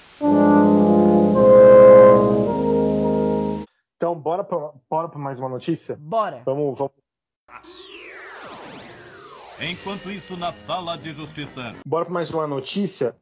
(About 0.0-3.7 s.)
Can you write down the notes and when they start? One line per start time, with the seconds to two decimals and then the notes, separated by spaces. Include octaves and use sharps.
0.22 G2 F3 G#3 D4
0.78 F4
1.34 C2 A#2 G#3 C5
2.45 D#2 D#3 G#3 C4 A#4
3.02 A#4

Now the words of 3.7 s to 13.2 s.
Então, bora pra, bora pra mais uma notícia? Bora! Vamos, vamos, Enquanto isso, na sala de justiça. Bora para mais uma notícia.